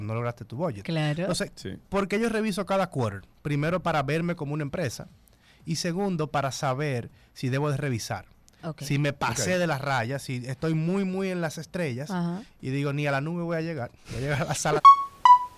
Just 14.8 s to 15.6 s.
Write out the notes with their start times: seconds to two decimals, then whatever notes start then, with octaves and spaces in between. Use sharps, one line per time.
14.85 C#6
15.25 B5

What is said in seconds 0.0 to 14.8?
No lograste tu budget. Claro. Entonces, Sí. ¿por qué yo reviso cada quarter? Primero, para verme como una empresa. Y segundo, para saber si debo de revisar. Si me pasé de las rayas, si estoy muy, muy en las estrellas Ajá. y digo, ni a la nube voy a llegar, voy a llegar a la sala